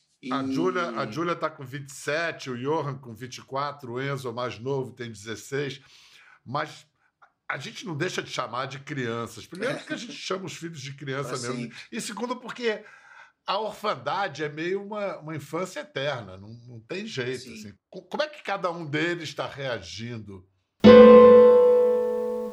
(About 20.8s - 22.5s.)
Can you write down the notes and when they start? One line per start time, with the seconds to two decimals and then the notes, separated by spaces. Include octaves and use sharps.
20.84 A3 B4 C5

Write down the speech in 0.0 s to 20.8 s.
E... A Júlia a Julia tá com 27, o Johan com 24, o Enzo, mais novo, tem 16. Mas a gente não deixa de chamar de crianças. Primeiro, porque a gente chama os filhos de criança mesmo. E segundo, porque a orfandade é meio uma, uma infância eterna, não, não tem jeito. Assim. Como é que cada um deles está reagindo